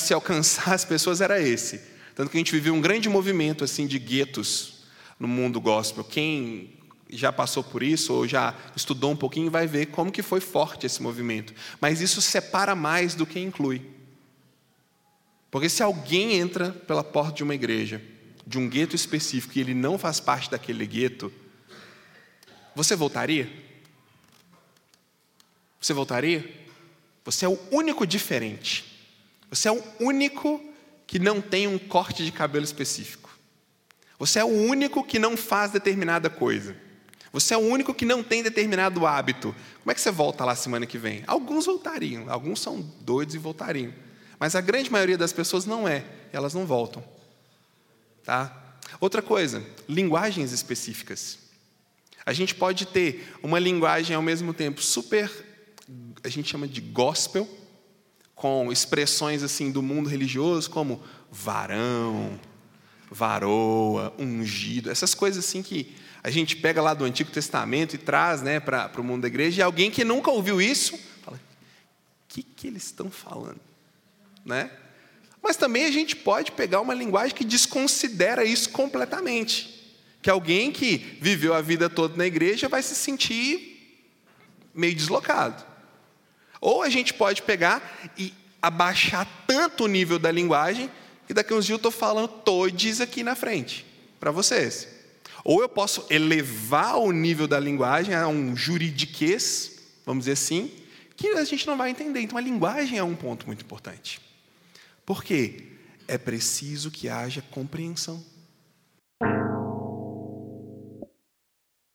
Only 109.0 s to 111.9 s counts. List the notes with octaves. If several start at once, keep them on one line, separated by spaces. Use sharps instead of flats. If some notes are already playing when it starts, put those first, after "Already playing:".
G#2 C3 A3 A#3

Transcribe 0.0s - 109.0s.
se alcançar as pessoas era esse. Tanto que a gente viveu um grande movimento assim de guetos no mundo gospel. Quem já passou por isso ou já estudou um pouquinho vai ver como que foi forte esse movimento. Mas isso separa mais do que inclui. Porque se alguém entra pela porta de uma igreja, de um gueto específico, e ele não faz parte daquele gueto, você voltaria? Você voltaria? Você é o único diferente. Você é o único que não tem um corte de cabelo específico. Você é o único que não faz determinada coisa. Você é o único que não tem determinado hábito. Como é que você volta lá semana que vem? Alguns voltariam, alguns são doidos e voltariam. Mas a grande maioria das pessoas não é, elas não voltam. Tá? Outra coisa, linguagens específicas. A gente pode ter uma linguagem ao mesmo tempo super, a gente chama de gospel, com expressões assim do mundo religioso como varão, varoa, ungido, essas coisas assim que a gente pega lá do Antigo Testamento e traz né, para o mundo da igreja, e alguém que nunca ouviu isso fala: o que, que eles estão falando? Né? Mas também a gente pode pegar uma linguagem que desconsidera isso completamente. Que alguém que viveu a vida toda na igreja vai se sentir meio deslocado. Ou a gente pode pegar e abaixar tanto o nível da linguagem que daqui a uns dias eu estou falando todes aqui na frente para vocês. Ou eu posso elevar o nível da linguagem a um juridiquês, vamos dizer assim, que a gente não vai entender. Então a linguagem é um ponto muito importante. Por quê? É preciso que haja compreensão.